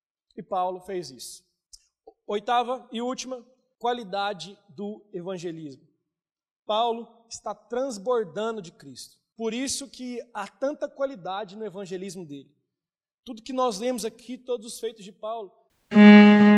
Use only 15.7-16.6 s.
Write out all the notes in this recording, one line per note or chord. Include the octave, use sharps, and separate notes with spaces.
G#3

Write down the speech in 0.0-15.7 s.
E Paulo fez isso. Oitava e última, qualidade do evangelismo. Paulo está transbordando de Cristo. Por isso que há tanta qualidade no evangelismo dele. Tudo que nós lemos aqui, todos os feitos de Paulo,